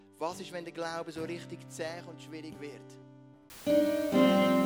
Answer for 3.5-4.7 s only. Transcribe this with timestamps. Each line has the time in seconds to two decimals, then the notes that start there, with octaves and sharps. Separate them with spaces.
3.66 D4 D#4
4.12 F3 G3 C4